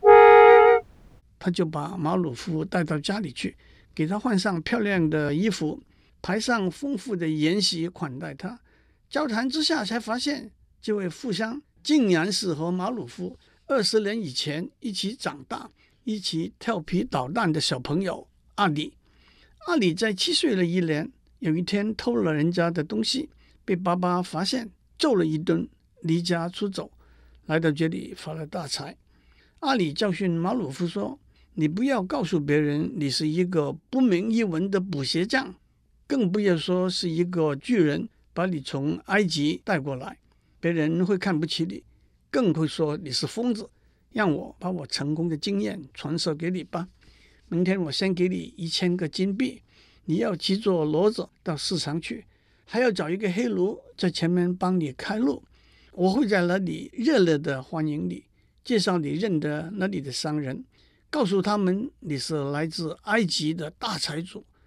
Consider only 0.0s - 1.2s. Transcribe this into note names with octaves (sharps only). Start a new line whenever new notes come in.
G#4 A#4 F#5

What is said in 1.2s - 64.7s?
他就把马鲁夫带到家里去，给他换上漂亮的衣服，排上丰富的筵席款待他。交谈之下才发现。这位富商竟然是和马鲁夫二十年以前一起长大、一起调皮捣蛋的小朋友阿里。阿里在七岁的一年，有一天偷了人家的东西，被爸爸发现，揍了一顿，离家出走，来到这里发了大财。阿里教训马鲁夫说：“你不要告诉别人你是一个不明一文的补鞋匠，更不要说是一个巨人把你从埃及带过来。”别人会看不起你，更会说你是疯子。让我把我成功的经验传授给你吧。明天我先给你一千个金币，你要骑着骡子到市场去，还要找一个黑奴在前面帮你开路。我会在那里热烈的欢迎你，介绍你认得那里的商人，告诉他们你是来自埃及的大财主，